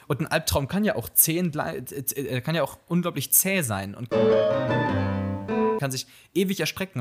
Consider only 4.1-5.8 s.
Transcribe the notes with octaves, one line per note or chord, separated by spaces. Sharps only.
A#2 G#3 G#4 A4 C#5 D5
C#5 D#5
C3 D#4
B2 D#3 D4 A5
G2 C4
A3 B3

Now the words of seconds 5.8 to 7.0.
kann sich ewig erstrecken.